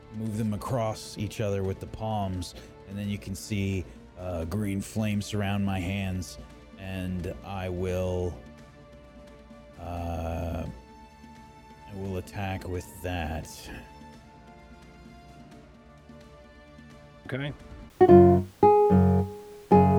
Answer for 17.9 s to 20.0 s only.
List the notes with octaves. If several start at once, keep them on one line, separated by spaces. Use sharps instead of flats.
F#4
F#2 C#3 F4
G#4
F#2 C#3
F#2 C#3 G#4